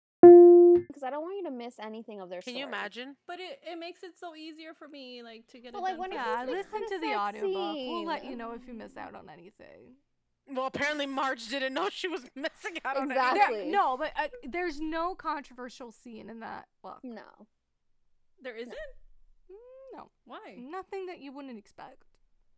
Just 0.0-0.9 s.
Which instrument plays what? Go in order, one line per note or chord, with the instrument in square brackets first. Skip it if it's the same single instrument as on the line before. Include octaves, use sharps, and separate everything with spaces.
[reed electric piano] F4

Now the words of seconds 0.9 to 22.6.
Because I don't want you to miss anything of their Can story. you imagine? But it, it makes it so easier for me, like to get But, it like, done when Yeah, listen to the sad audiobook. We'll let you know if you miss out on anything. Well, apparently Marge didn't know she was missing out on Exactly. anything. There- no, but uh, there's no controversial scene in that book. No. There isn't. Mm, No, Why? nothing that you wouldn't expect.